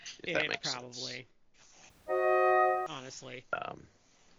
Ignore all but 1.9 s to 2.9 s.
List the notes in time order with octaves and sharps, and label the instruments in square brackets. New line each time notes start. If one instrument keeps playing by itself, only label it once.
[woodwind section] F#4 C5 D#5